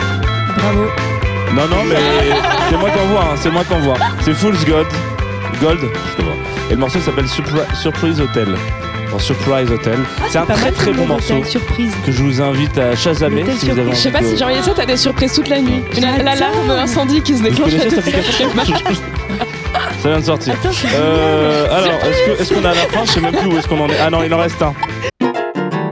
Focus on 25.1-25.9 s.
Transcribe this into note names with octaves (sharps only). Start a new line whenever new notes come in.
B3 F4 A#4 G#5
F4 G#4 A#4 E5 F5
D3 F#3 F4 A#4
D#3 E3 F#3 G3 A3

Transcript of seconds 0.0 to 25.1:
Bravo. Non, non, mais c'est moi qui envoie. Hein, c'est moi qui envoie. C'est Fool's God. Gold. Je te vois. Et le morceau s'appelle Surpri- Surprise Hotel. Enfin, Surprise Hotel. c'est un Ah, Pas très mal très bon morceau Surprise. que je vous invite à chasamer si vous avez envie. Je sais pas de- si j'ai envie de ça, t'as des surprises toute la nuit. Une J'adore. l'alarme incendie qui se Vous déclenche. connaissez à cette application. Ça vient de sortir. Attends, Euh, alors, est-ce qu'on est à la fin Je sais même plus où est-ce qu'on en est. Ah non, il en reste un.